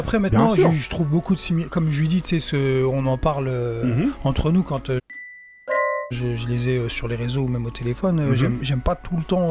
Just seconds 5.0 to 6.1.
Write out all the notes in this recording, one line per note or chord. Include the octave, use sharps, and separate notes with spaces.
B6
C5 D5 D#5 C6 A#6 B6